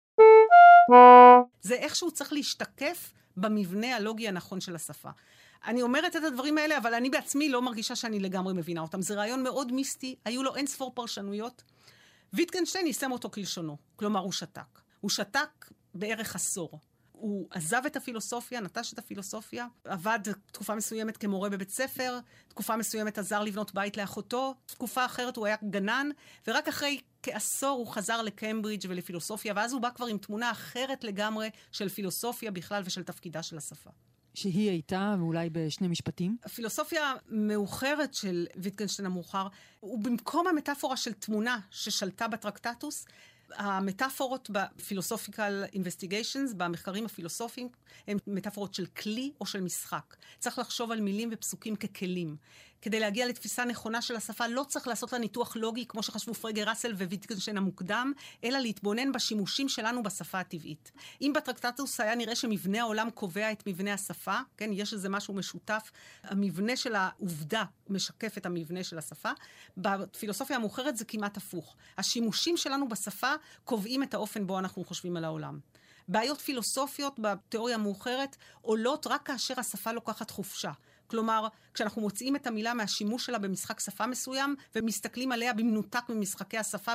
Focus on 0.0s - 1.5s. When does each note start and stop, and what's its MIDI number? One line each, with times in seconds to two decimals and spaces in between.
0.19 0.42 69
0.51 0.80 77
0.91 1.35 59